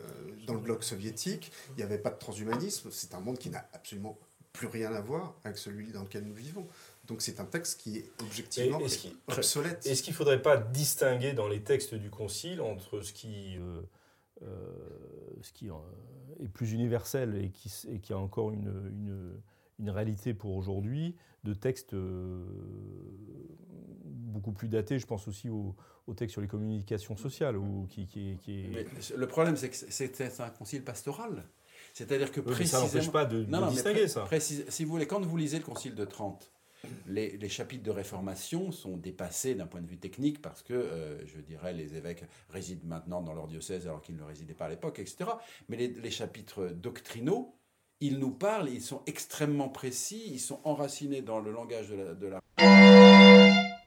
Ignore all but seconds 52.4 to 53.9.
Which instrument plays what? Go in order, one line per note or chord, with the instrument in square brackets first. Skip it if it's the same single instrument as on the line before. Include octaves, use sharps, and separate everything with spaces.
[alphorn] E3 [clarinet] G3 [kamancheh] B4 A#5 [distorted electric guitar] F5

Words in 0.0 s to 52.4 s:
dans le bloc soviétique, il n'y avait pas de transhumanisme, c'est un monde qui n'a absolument plus rien à voir avec celui dans lequel nous vivons. Donc c'est un texte qui est objectivement obsolète. Est-ce qu'il ne faudrait pas distinguer dans les textes du Concile entre ce qui euh, ce qui euh, est plus universel et qui, qui a encore une, une, réalité pour aujourd'hui, de textes euh, beaucoup plus datés. Je pense aussi aux au textes sur les communications sociales. Ou qui, qui, le problème, c'est que c'est un concile pastoral. C'est-à-dire que précisément... ça n'empêche pas de, distinguer ça. si vous voulez, quand vous lisez le concile de Trente, les, chapitres de réformation sont dépassés d'un point de vue technique parce que, euh, je dirais, les évêques résident maintenant dans leur diocèse alors qu'ils ne résidaient pas à l'époque, etc. Mais les, chapitres doctrinaux, ils nous parlent, ils sont extrêmement précis, ils sont enracinés dans le langage de la,